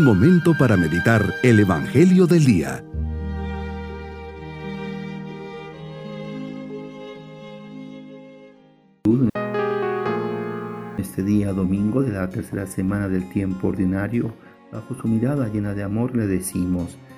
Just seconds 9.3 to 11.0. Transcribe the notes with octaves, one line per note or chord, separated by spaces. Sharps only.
B2 G#3 D#5
G#4
G4
G4
F#4
A#2 F3 A3 G#4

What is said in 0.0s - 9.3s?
momento para meditar el Evangelio del Día. En